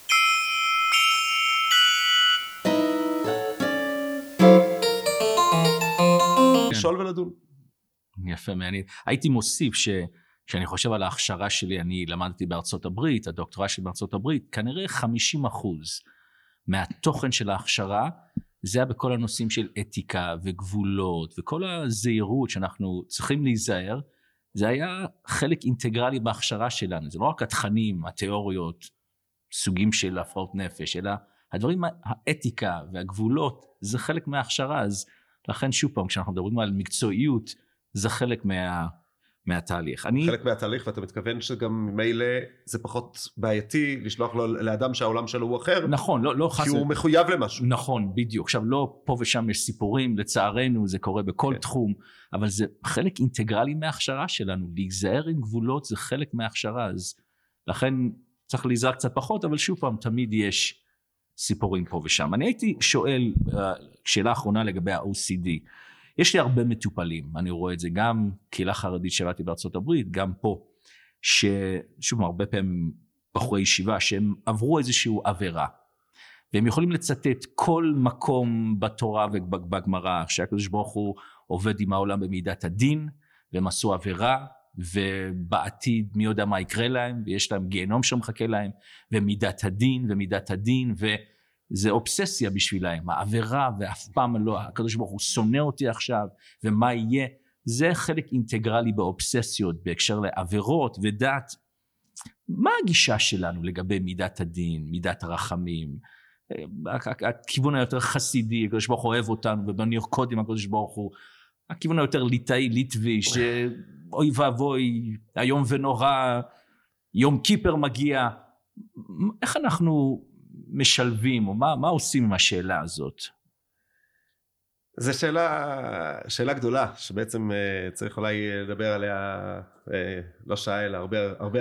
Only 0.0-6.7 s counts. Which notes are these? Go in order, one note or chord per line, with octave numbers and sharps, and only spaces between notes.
E6 C7 D7 D#7 G7
E6 C#7 D7 F7 G7
F#6 B6 F#7
D#4 E4 B4 D#5
A4 C#5 F#5
C#4 D5
F#3 E4 G4 A4 C5 F5
A#4
D5
A3
F4
E3
A#4
A5
F3
F4
C4
A#3